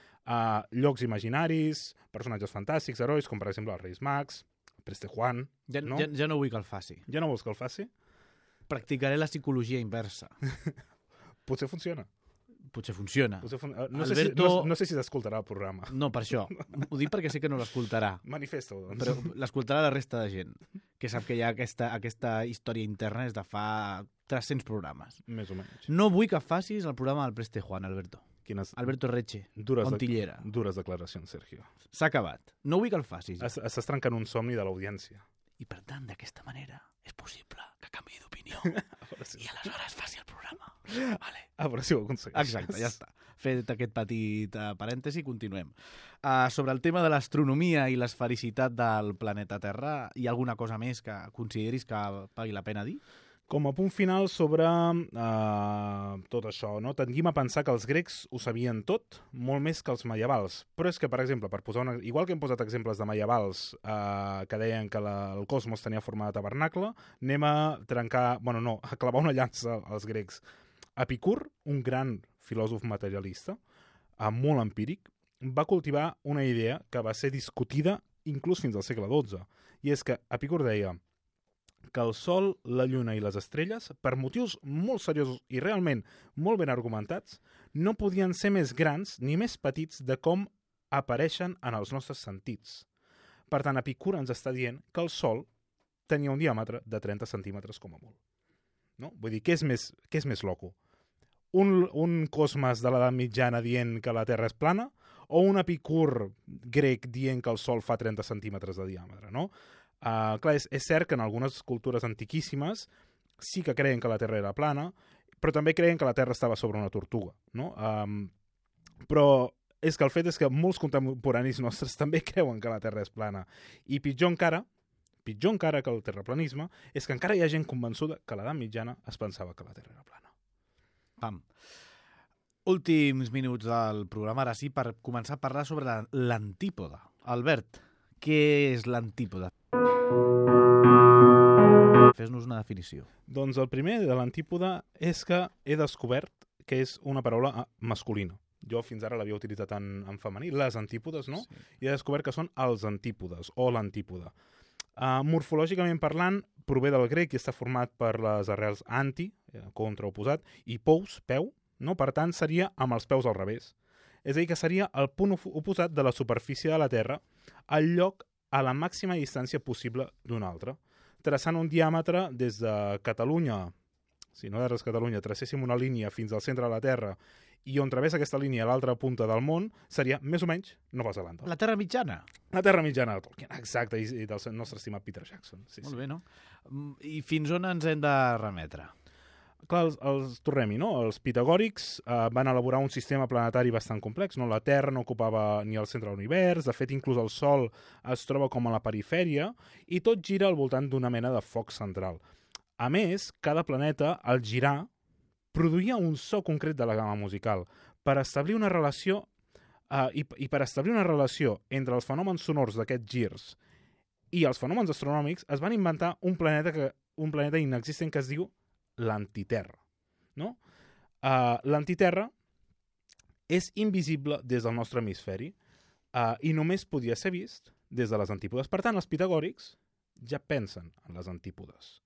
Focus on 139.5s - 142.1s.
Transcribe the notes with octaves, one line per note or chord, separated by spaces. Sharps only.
B3
B2
B2
B2
B2
G#3
B2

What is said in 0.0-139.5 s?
eh, llocs imaginaris, personatges fantàstics, herois, com per exemple els Reis Mags, Preste Juan... Ja no? no? Ja, ja no vull que el faci. ja no vols que el faci? Practicaré la psicologia inversa. Potser funciona. Potser funciona. Potser fun... eh, no, sé si, Alberto- no, no sé si s'escoltarà el programa. No, per això. Ho dic perquè sé que no l'escoltarà. Manifesta-ho, doncs. Però l'escoltarà la resta de gent, que sap que hi ha aquesta, aquesta història interna des de fa 300 programes. Més o menys. No vull que facis el programa del Preste Juan, Alberto. Quines Alberto Reche, dures, Montillera. dures declaracions, Sergio. S'ha acabat. No vull que el facis. Es, estàs trencant un somni de l'audiència. I per tant, d'aquesta manera, és possible que canvi d'opinió si- i aleshores faci el programa. Vale. A veure si ho aconsegueixes. Exacte, ja està. Fet aquest petit uh, parèntesi, continuem. Uh, sobre el tema de l'astronomia i l'esfericitat del planeta Terra, hi ha alguna cosa més que consideris que pagui la pena dir? Com a punt final sobre uh, tot això, no? tendim a pensar que els grecs ho sabien tot, molt més que els medievals. Però és que, per exemple, per posar una... igual que hem posat exemples de medievals uh, que deien que la, el cosmos tenia forma de tabernacle, anem a trencar... bueno, no, a clavar una llança als grecs. Epicur, un gran filòsof materialista, uh, molt empíric, va cultivar una idea que va ser discutida inclús fins al segle XII. I és que Epicur deia que el Sol, la Lluna i les estrelles, per motius molt seriosos i realment molt ben argumentats, no podien ser més grans ni més petits de com apareixen en els nostres sentits. Per tant, Epicur ens està dient que el Sol tenia un diàmetre de 30 centímetres com a molt. No? Vull dir, què és més, què és més loco? Un, un cosmos de l'edat mitjana dient que la Terra és plana o un epicur grec dient que el Sol fa 30 centímetres de diàmetre, no? Uh, clar, és, és cert que en algunes cultures antiquíssimes sí que creien que la Terra era plana, però també creien que la Terra estava sobre una tortuga, no? Um, però és que el fet és que molts contemporanis nostres també creuen que la Terra és plana. I pitjor encara, pitjor encara que el terraplanisme, és que encara hi ha gent convençuda que l'edat mitjana es pensava que la Terra era plana. Pam. Últims minuts del programa, ara sí, per començar a parlar sobre la- l'antípoda. Albert, què és l'antípoda?